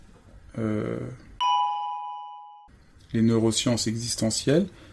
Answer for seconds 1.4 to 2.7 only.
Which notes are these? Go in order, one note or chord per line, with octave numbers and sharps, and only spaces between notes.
G#5 B5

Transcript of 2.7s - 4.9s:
les neurosciences existentielles,